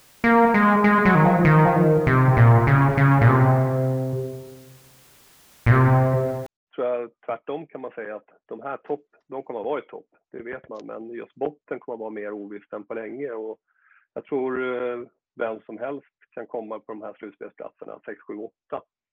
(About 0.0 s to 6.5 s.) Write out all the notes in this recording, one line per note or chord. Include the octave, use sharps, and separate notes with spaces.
A#3
G#3
G#3
F#3
D#3
F3
D#3
F3
D#3
C3
A#2
C#3
C#3
A#2
C3
A#2
C3